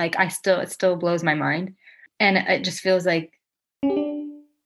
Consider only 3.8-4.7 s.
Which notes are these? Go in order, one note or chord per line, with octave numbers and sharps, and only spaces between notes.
C#4
G4
D4